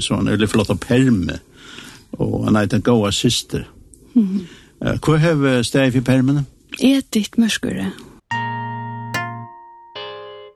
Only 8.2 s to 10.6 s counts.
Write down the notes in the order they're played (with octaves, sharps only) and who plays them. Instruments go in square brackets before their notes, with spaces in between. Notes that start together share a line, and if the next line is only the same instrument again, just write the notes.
[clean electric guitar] A#2 G#3 [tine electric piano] A#5
[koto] F4
[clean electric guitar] G#4 C5 D5